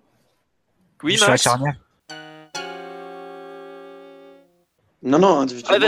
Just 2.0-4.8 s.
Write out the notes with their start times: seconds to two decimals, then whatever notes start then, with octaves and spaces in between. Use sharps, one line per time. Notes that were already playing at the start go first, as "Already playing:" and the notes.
2.10 D#3 F#5 F#6
2.55 F3 C#4 F#4 G4 G#5 F6 F#6